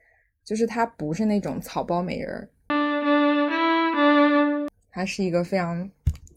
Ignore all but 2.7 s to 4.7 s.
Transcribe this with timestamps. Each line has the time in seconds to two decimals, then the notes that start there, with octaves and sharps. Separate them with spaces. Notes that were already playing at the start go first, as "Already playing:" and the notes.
Already playing: D4
3.04 D4
3.50 E4
3.95 D4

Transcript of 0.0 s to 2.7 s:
就是他不是那种草包美人，